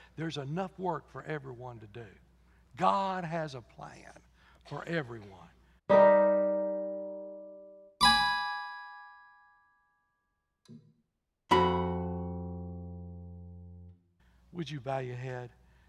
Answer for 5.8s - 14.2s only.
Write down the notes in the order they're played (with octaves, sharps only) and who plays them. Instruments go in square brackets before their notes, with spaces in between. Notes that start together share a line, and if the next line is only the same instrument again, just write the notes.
[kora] G3 D#4 G4 A#4
[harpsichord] G#5 B5 D6
[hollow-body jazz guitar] F2 F#4 B5